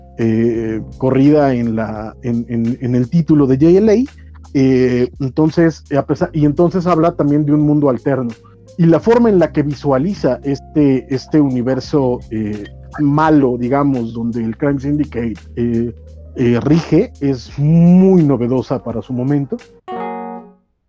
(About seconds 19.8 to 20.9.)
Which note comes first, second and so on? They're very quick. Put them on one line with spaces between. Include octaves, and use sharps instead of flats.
F#4 A#3 F#3 G#4